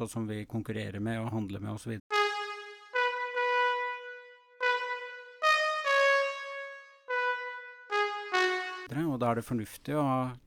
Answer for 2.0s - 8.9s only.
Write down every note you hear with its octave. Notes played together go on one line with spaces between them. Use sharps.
G#4
B4
B4
B4
D#5
C#5
B4
G#4
F#4